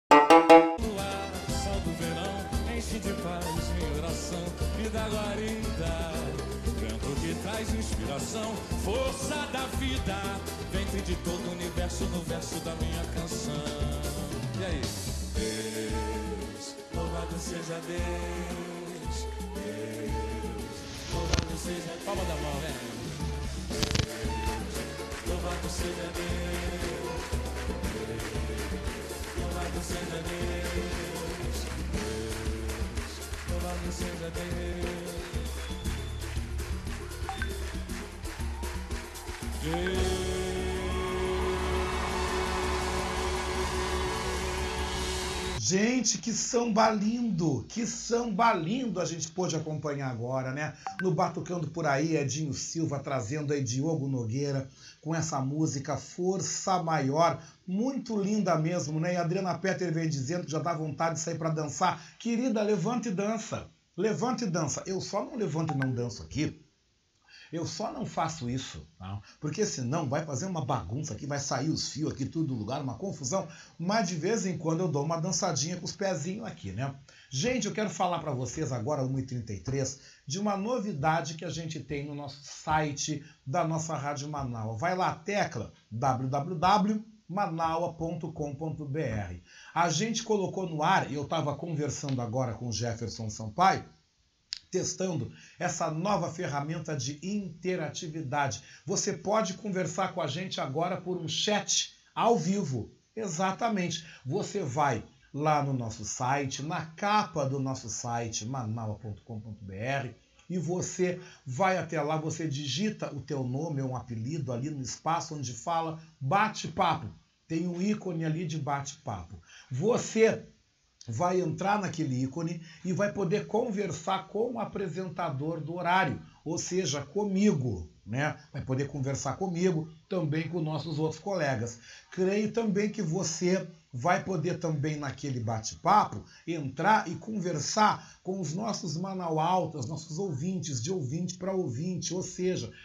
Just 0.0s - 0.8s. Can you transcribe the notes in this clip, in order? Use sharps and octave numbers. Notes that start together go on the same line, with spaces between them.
D3
E3
E3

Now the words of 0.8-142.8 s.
luar, sol do verão enche de paz minha oração e da guarida. Vento que traz inspiração, força da vida, ventre de todo o universo no verso da minha canção. E aí? Deus, louvado seja Deus, Deus, louvado seja Palma da mão, né? Deus, louvado seja Deus, Deus, louvado seja Deus. Louvado seja Deus. Gente, que samba lindo! Que samba lindo a gente pôde acompanhar agora, né? No Batucando por aí, Edinho Silva trazendo aí Diogo Nogueira com essa música Força Maior, muito linda mesmo, né? E a Adriana Petter vem dizendo que já dá vontade de sair para dançar. Querida, levante e dança. Levante e dança. Eu só não levanto e não danço aqui eu só não faço isso, tá? porque senão vai fazer uma bagunça aqui, vai sair os fios aqui, tudo do lugar, uma confusão. Mas de vez em quando eu dou uma dançadinha com os pezinhos aqui, né? Gente, eu quero falar para vocês agora, 1h33, de uma novidade que a gente tem no nosso site da nossa Rádio Manaus. Vai lá, tecla www manaua.com.br. A gente colocou no ar, e eu estava conversando agora com o Jefferson Sampaio, testando essa nova ferramenta de interatividade. Você pode conversar com a gente agora por um chat ao vivo. Exatamente. Você vai lá no nosso site, na capa do nosso site, manaua.com.br, e você vai até lá, você digita o teu nome ou um apelido ali no espaço onde fala bate-papo. Tem um ícone ali de bate-papo. Você vai entrar naquele ícone e vai poder conversar com o apresentador do horário, ou seja, comigo, né? Vai poder conversar comigo, também com nossos outros colegas. Creio também que você vai poder também naquele bate-papo entrar e conversar com os nossos manaualtas, nossos ouvintes, de ouvinte para ouvinte, ou seja,